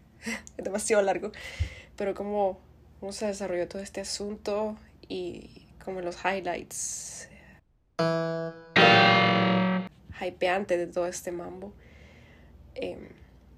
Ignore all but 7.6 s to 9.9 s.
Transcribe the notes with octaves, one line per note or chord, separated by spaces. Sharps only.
E3
A1 A#2 F#3 G5